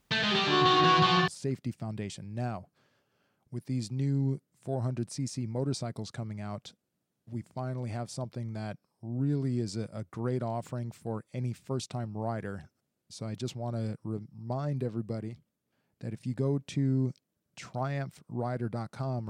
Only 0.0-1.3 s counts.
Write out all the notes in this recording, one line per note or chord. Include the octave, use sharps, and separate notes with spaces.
A3
G#3
G4
G3
D3 F#4
D#3
E3
F3